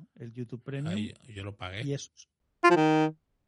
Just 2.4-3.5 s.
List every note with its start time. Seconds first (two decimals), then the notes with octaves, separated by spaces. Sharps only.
2.64 F4
2.70 F3
2.76 D#3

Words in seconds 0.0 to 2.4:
el YouTube Premium Ay, yo lo pagué. y es